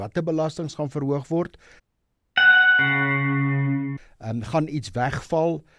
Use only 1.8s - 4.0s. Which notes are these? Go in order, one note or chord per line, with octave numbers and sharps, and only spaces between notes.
F#5
C#3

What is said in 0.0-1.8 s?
Watter belastings gaan verhoog word?